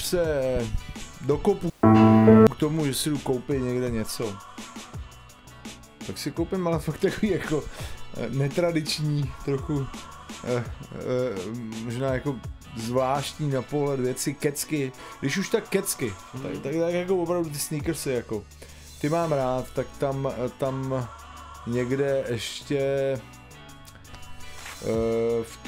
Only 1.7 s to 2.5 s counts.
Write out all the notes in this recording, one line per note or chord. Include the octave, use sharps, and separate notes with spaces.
A2
A3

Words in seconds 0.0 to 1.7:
se dokopu